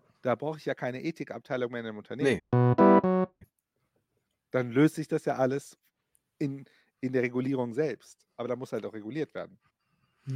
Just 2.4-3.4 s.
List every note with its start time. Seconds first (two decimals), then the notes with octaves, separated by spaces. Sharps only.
2.53 B2
2.78 G3 B3 E4
3.04 F#3